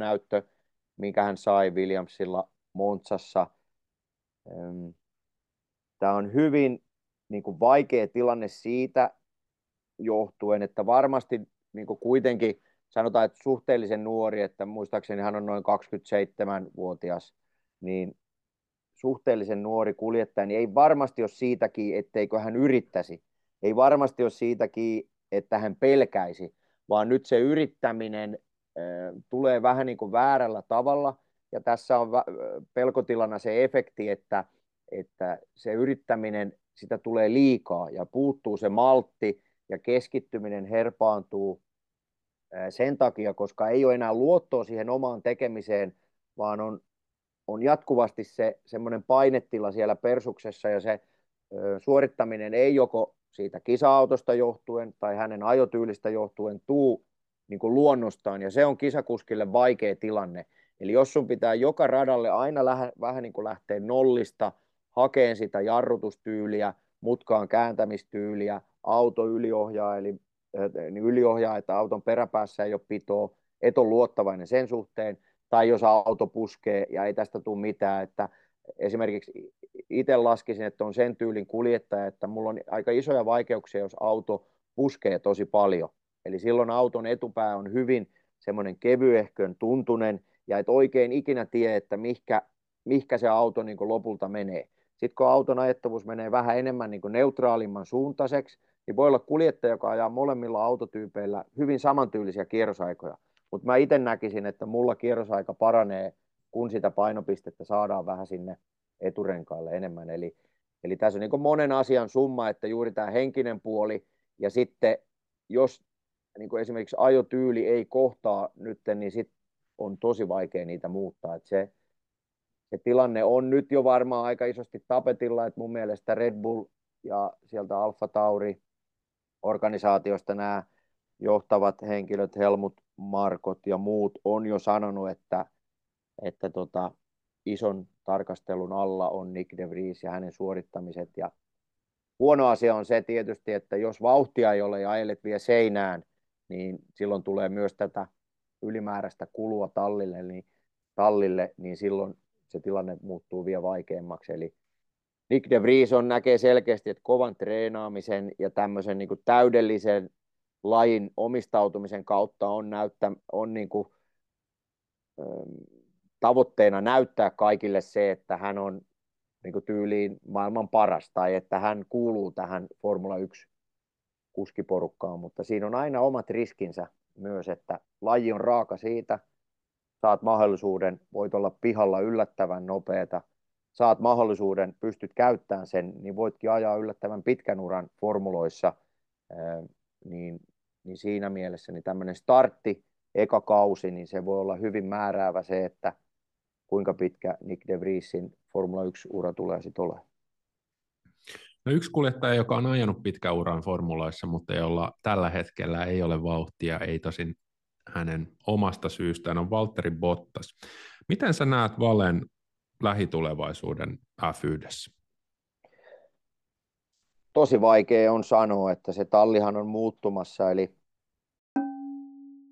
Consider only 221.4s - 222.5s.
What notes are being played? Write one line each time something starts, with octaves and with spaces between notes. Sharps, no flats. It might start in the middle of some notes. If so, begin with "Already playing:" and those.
C#4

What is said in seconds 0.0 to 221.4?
näyttö, minkä hän sai Williamsilla Montsassa. Tämä on hyvin niin kuin vaikea tilanne siitä johtuen, että varmasti niin kuin kuitenkin sanotaan, että suhteellisen nuori, että muistaakseni hän on noin 27-vuotias, niin suhteellisen nuori kuljettaja, niin ei varmasti ole siitäkin, etteikö hän yrittäisi. Ei varmasti ole siitäkin, että hän pelkäisi, vaan nyt se yrittäminen tulee vähän niin kuin väärällä tavalla, ja tässä on pelkotilana se efekti, että, että se yrittäminen, sitä tulee liikaa ja puuttuu se maltti ja keskittyminen herpaantuu sen takia, koska ei ole enää luottoa siihen omaan tekemiseen, vaan on, on jatkuvasti se semmoinen painetila siellä persuksessa ja se ö, suorittaminen ei joko siitä kisa-autosta johtuen tai hänen ajotyylistä johtuen tuu niin kuin luonnostaan ja se on kisakuskille vaikea tilanne. Eli jos sun pitää joka radalle aina lähe, vähän niin kuin lähteä nollista, hakeen sitä jarrutustyyliä, mutkaan kääntämistyyliä, auto yliohjaa, eli niin yliohjaa, että auton peräpäässä ei ole pitoa, et ole luottavainen sen suhteen, tai jos auto puskee ja ei tästä tule mitään, että esimerkiksi itse laskisin, että on sen tyylin kuljettaja, että mulla on aika isoja vaikeuksia, jos auto puskee tosi paljon. Eli silloin auton etupää on hyvin semmoinen kevyehkön tuntunen, ja et oikein ikinä tiedä, että mihkä, mihkä se auto niin lopulta menee. Sitten kun auton ajettavuus menee vähän enemmän niin neutraalimman suuntaiseksi, niin voi olla kuljettaja, joka ajaa molemmilla autotyypeillä hyvin samantyylisiä kierrosaikoja. Mutta mä itse näkisin, että mulla kierrosaika paranee, kun sitä painopistettä saadaan vähän sinne eturenkaalle enemmän. Eli, eli tässä on niin monen asian summa, että juuri tämä henkinen puoli ja sitten jos niin kuin esimerkiksi ajotyyli ei kohtaa nyt, niin sitten on tosi vaikea niitä muuttaa. Että se, se tilanne on nyt jo varmaan aika isosti tapetilla, että mun mielestä Red Bull ja sieltä Alfa Tauri organisaatiosta nämä johtavat henkilöt, Helmut Markot ja muut, on jo sanonut, että, että tota, ison tarkastelun alla on Nick de Vries ja hänen suorittamiset. Ja huono asia on se tietysti, että jos vauhtia ei ole ja ajelet vie seinään, niin silloin tulee myös tätä ylimääräistä kulua tallille, niin, tallille, niin silloin se tilanne muuttuu vielä vaikeammaksi. Eli Nick de Vries on näkee selkeästi, että kovan treenaamisen ja tämmöisen niin täydellisen lajin omistautumisen kautta on, näyttä, on niin kuin, tavoitteena näyttää kaikille se, että hän on niin kuin tyyliin maailman paras tai että hän kuuluu tähän Formula 1 kuskiporukkaan, mutta siinä on aina omat riskinsä myös, että laji on raaka siitä, saat mahdollisuuden, voit olla pihalla yllättävän nopeata, saat mahdollisuuden, pystyt käyttämään sen, niin voitkin ajaa yllättävän pitkän uran formuloissa, niin, niin siinä mielessä niin tämmöinen startti, eka kausi, niin se voi olla hyvin määräävä se, että kuinka pitkä Nick de Vriesin Formula 1-ura tulee sitten olemaan. No yksi kuljettaja, joka on ajanut pitkä uran formuloissa, mutta jolla tällä hetkellä ei ole vauhtia, ei tosin hänen omasta syystään, on Valtteri Bottas. Miten sä näet Valen lähitulevaisuuden f Tosi vaikea on sanoa, että se tallihan on muuttumassa, eli